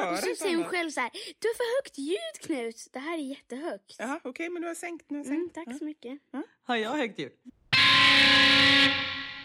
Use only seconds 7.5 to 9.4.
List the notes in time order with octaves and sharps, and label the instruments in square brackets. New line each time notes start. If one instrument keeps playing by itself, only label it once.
[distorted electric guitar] C#4 C5